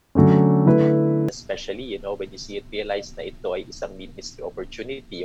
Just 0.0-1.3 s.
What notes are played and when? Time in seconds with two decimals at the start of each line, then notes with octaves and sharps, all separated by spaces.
0.15 D3 F#3 A3 C#4
0.67 D3 A3 E4 B4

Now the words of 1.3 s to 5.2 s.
especially, you know, when you see it, realize na ito ay isang ministry opportunity.